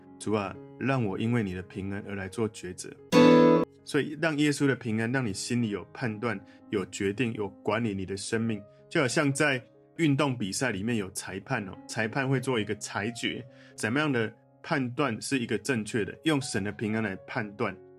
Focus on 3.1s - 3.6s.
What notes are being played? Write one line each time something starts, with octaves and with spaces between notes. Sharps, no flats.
E3 B3 D4 A4 C#5